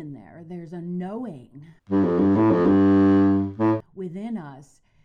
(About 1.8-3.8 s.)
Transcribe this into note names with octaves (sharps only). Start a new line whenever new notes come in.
G2
F2
G2
A2
F2
G2
A2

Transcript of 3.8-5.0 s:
within us